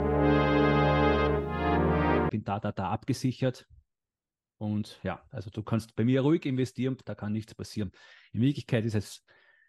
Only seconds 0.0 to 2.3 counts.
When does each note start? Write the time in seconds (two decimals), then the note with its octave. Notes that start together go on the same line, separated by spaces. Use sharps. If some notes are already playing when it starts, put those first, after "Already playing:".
Already playing: D2 D3 G#3
0.14 G#4 C5
1.38 D#2 D3 F3 A#3 F4 G#4
1.79 D#4 G4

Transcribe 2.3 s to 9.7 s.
bin da, da, da abgesichert. Und ja, also du kannst bei mir ruhig investieren, da kann nichts passieren. In Wirklichkeit ist es